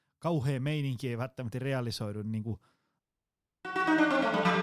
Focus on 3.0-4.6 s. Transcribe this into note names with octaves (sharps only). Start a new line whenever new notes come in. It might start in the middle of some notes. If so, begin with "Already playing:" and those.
F#4
F#4
D#4
D4
C4
A3
G3
F#3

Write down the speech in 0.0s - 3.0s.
kauhea meininki ei välttämättä realisoidu niin kuin